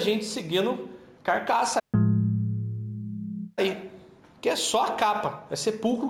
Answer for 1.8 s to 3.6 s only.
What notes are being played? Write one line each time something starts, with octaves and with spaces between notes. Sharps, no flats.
A2 F3 G#3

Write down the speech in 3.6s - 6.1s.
aí, que é só a capa, é sepulcro